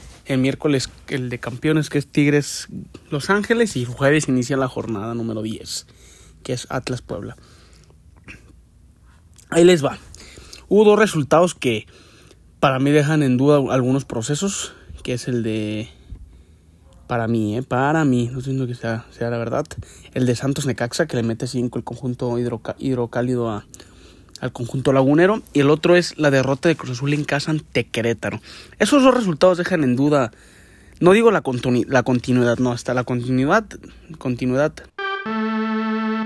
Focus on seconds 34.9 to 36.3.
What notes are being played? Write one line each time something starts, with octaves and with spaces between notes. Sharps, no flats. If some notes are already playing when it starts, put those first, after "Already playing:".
G4
A3